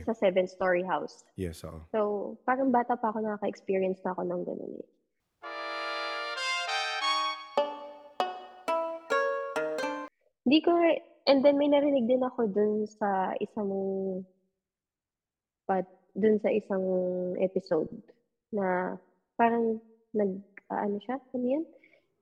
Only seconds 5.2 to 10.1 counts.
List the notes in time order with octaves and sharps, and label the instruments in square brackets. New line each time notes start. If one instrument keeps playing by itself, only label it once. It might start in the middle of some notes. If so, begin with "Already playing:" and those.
[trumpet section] E4 G#4 A#4 D5 F5
C5 F5
A4 D#5 F#5 G5
D#4 G#5 C#6
[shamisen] D4
F#4
[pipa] E4
A#4 C#5
D#3
D4 C5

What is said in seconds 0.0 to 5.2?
sa seven-story house. Yes, oo. So, parang bata pa ako nakaka-experience na ako ng ganun eh.